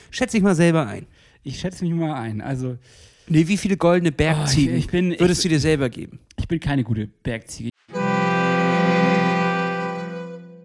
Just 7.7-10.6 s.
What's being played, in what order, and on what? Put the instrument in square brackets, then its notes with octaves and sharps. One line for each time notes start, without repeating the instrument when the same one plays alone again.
[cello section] C3 G3 [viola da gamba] F3 [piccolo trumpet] G4 [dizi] B4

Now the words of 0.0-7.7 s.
Schätz dich mal selber ein. Ich schätze mich mal ein. Also Nee, wie viele goldene Bergziegen Oh, ich- ich bin- würdest ich- du dir selber geben? Ich bin keine gute Bergziege.